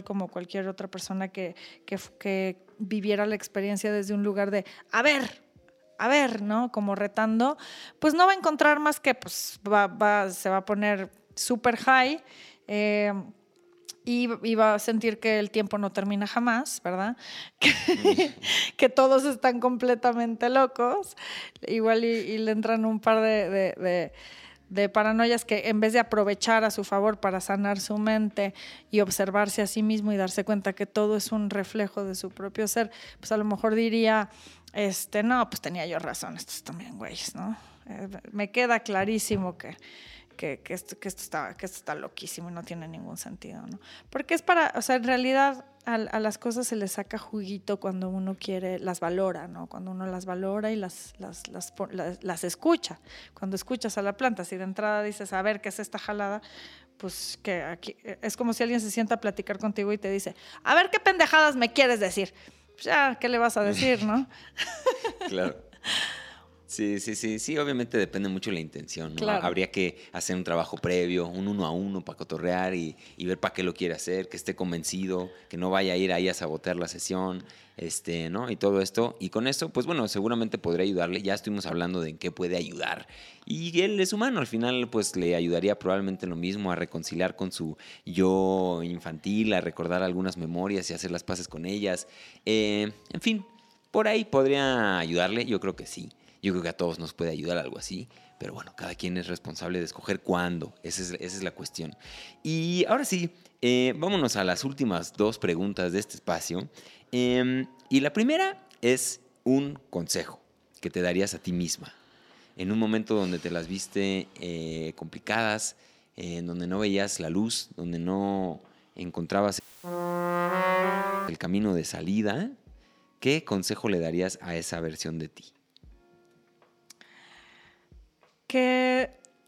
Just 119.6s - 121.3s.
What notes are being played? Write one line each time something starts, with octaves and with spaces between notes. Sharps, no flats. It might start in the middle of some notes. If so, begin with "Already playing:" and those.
F3
F#3
G3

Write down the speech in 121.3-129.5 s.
el camino de salida, ¿qué consejo le darías a esa versión de ti? Que